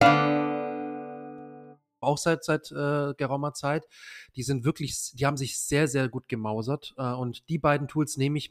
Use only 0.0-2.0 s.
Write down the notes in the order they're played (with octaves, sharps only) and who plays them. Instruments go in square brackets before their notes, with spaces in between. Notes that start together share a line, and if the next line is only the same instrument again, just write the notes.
[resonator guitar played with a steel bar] D3 B3 [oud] D4 [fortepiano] F5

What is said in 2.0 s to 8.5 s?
auch seit seit äh, geraumer Zeit. Die sind wirklich, die haben sich sehr, sehr gut gemausert. Äh, und die beiden Tools nehme ich